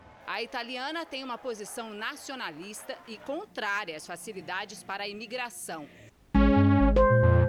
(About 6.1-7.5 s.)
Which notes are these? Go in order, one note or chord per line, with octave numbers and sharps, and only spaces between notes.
A1 G#3 C#4
G2
G#1
C5
A#2
F2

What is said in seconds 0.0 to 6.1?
A italiana tem uma posição nacionalista e contrária às facilidades para a imigração.